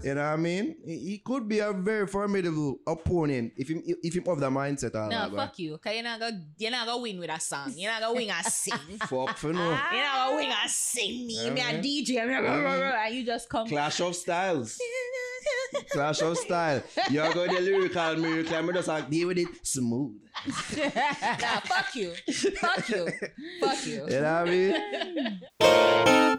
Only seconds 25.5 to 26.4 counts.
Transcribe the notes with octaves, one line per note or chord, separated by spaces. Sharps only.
D#4 F4 A4 A#4 C5 C#5
C4 D#4 A4 A5 F6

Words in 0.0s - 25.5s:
You know what I mean? He, he could be a very formidable opponent if him if him of the mindset all No, that, fuck you. Cause you're not gonna you're not gonna win with a song. You're not gonna win a sing. Fuck for no. You're not gonna win a sing me. Yeah, me a man. DJ. And you just come. Clash of styles. Clash of style. You're going to lyrical miracle and me just like deal with it smooth. nah, fuck you. Fuck you. Fuck you. You know what I mean?